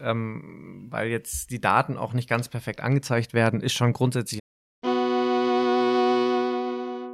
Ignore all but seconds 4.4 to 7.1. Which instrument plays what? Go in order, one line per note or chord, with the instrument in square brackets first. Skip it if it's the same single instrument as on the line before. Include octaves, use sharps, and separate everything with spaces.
[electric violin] B3 F#4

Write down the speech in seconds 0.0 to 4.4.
ähm, weil jetzt die Daten auch nicht ganz perfekt angezeigt werden, ist schon grundsätzlich